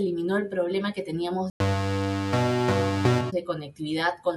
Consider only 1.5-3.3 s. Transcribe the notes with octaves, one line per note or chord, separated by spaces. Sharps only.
G2
B2
G2
B2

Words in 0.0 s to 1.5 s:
eliminó el problema que teníamos